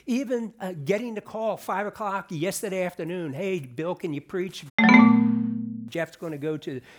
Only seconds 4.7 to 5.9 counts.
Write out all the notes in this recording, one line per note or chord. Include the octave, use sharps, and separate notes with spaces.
A3
F#3
B3
A3
A#2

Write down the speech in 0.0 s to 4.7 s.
Even uh, getting the call, 5 o'clock yesterday afternoon, hey, Bill, can you preach?